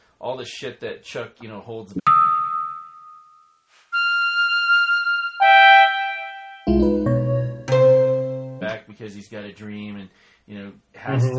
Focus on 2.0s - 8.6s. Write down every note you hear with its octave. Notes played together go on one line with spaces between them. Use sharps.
D#6 E6
F6
E5 G5
C2 G#3 E4 F4
D#4 B4
B2 C#5
C3 C5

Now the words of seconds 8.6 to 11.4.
back because he's got a dream and you know has mm-hmm.